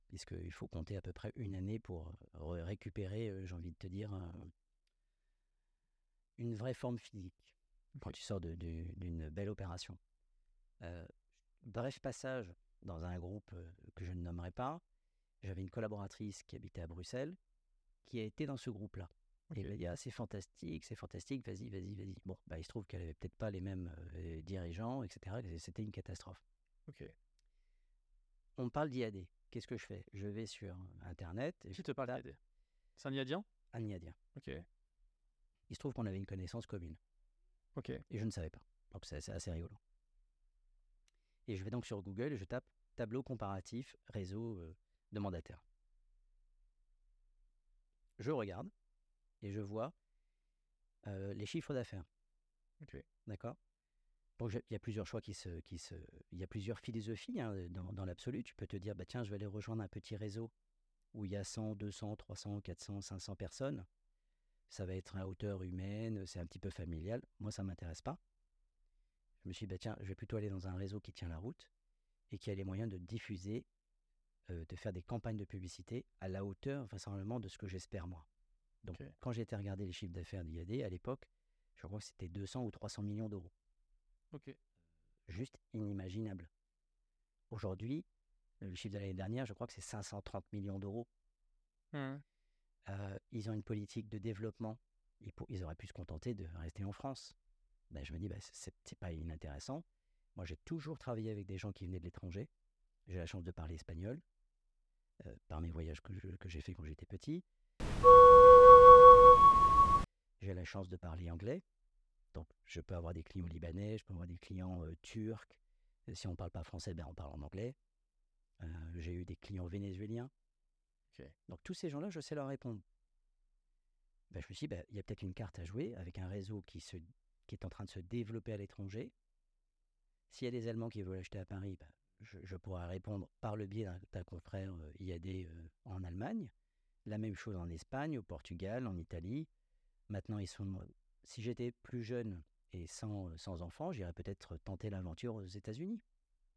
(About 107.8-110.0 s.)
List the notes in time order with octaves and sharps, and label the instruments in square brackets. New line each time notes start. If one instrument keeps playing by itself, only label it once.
[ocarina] B4 [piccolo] C#6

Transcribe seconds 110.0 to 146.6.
J'ai la chance de parler anglais. Donc, je peux avoir des clients libanais, je peux avoir des clients euh, turcs. Si on ne parle pas français, ben, on parle en anglais. Euh, j'ai eu des clients vénézuéliens. Donc, tous ces gens-là, je sais leur répondre. Ben, je me suis dit, ben, il y a peut-être une carte à jouer avec un réseau qui, se, qui est en train de se développer à l'étranger. S'il y a des Allemands qui veulent acheter à Paris, ben, je, je pourrais répondre par le biais d'un d'un confrère euh, IAD euh, en Allemagne. La même chose en Espagne, au Portugal, en Italie. Maintenant, ils sont. Si j'étais plus jeune et sans, sans enfants, j'irais peut-être tenter l'aventure aux États-Unis.